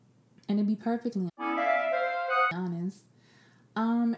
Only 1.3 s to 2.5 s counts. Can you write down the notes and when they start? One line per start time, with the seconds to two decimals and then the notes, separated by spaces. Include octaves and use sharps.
1.39 B3 C#4 E4 A4 D5 G#5
1.56 D5 E5 F5
1.91 C5 F5
2.29 F#5 D#6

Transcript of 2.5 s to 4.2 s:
honest, um,